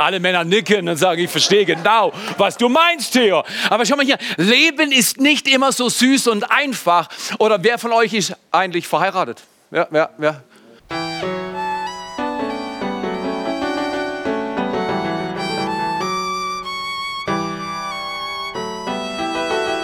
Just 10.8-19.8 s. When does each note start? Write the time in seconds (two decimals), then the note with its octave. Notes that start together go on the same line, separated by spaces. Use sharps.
10.91 E3 G5
11.22 F#3 C#5
11.55 A5
11.86 B5
12.18 B3 D4 A5
12.39 A3 C#4
12.50 G5
12.81 G3 B3 F#5
13.03 F#3 A3
13.14 G5
13.24 A3 C#4
13.45 C#4 E4
13.61 D4 F#4
13.77 D4 F#4
13.93 D4 F#4
14.25 A3 C#4
14.57 G3 B3
14.73 F#3 A3 F#5
14.89 E3 G3
15.04 E3
15.21 F#3
15.36 E3 G3 G5
15.49 A3
15.58 E3 G3
15.69 A5
15.79 E3
16.00 F#3 D6
16.64 C#6
17.27 E3 G3 D6
17.60 D6
17.91 C#6
18.55 F#3 A3 B5
18.87 G3 B3 E5
19.19 E4 G4
19.34 G4 B4
19.50 F#4 A4
19.66 E4 G4